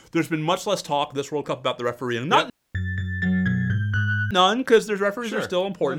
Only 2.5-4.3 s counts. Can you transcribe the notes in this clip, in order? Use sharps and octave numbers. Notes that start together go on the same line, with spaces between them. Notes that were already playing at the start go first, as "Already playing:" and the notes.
F#2 A6
F#2 A6
F#3 A6
B2 G#6
G#2 G6
G#2 F#6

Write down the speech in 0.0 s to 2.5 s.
There's been much less talk this World Cup about the refereeing. Not Yep.